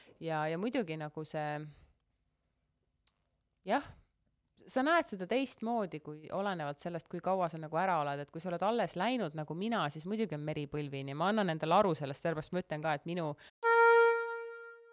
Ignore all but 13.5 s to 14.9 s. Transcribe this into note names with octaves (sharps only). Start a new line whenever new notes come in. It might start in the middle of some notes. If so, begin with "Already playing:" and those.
A#4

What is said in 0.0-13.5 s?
ja, ja muidugi nagu see jah sa näed seda teistmoodi, kui olenevalt sellest, kui kaua sa nagu ära oled, et kui sa oled alles läinud nagu mina, siis muidugi on meri põlvini, ma annan endale aru sellest, sellepärast ma ütlen ka, et minu,